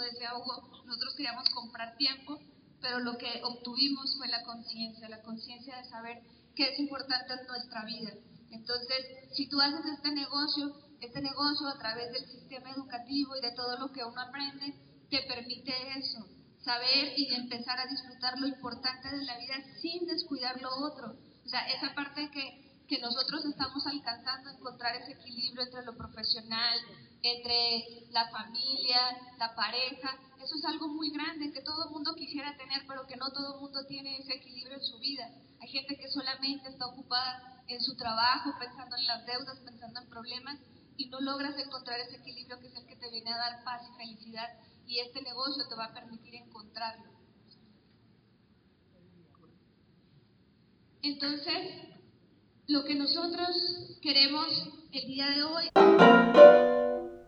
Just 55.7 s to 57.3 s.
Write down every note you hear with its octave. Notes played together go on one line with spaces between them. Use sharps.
G#3 E4 G4
F3 A#3 C4 A#4 B5
B3 F4 D5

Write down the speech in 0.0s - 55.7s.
decía Hugo, nosotros queríamos comprar tiempo, pero lo que obtuvimos fue la conciencia, la conciencia de saber qué es importante en nuestra vida. Entonces, si tú haces este negocio, este negocio a través del sistema educativo y de todo lo que uno aprende, te permite eso, saber y empezar a disfrutar lo importante de la vida sin descuidar lo otro. O sea, esa parte que que nosotros estamos alcanzando encontrar ese equilibrio entre lo profesional, entre la familia, la pareja. Eso es algo muy grande que todo el mundo quisiera tener, pero que no todo el mundo tiene ese equilibrio en su vida. Hay gente que solamente está ocupada en su trabajo, pensando en las deudas, pensando en problemas, y no logras encontrar ese equilibrio que es el que te viene a dar paz y felicidad, y este negocio te va a permitir encontrarlo. Entonces, lo que nosotros queremos el día de hoy